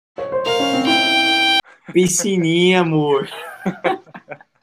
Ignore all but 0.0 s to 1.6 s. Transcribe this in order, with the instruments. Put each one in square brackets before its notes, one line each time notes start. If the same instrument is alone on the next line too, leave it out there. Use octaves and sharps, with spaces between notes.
[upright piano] C#5
C5
[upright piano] A#4 [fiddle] F5
[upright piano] C#4
C4
[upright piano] E4 [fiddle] G5